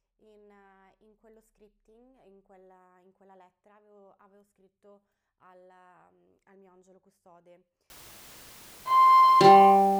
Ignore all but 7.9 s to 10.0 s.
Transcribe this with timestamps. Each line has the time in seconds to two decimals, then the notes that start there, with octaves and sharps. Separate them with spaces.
8.87 C6
9.41 G3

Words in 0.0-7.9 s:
in, uh, in quello scripting, in quella, in quella lettera, avevo, avevo scritto al, um, al, mio angelo custode.